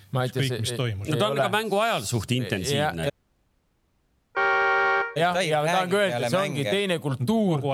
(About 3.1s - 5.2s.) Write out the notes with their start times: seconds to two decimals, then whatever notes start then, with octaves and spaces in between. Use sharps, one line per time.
4.37 G4 A#4 C#5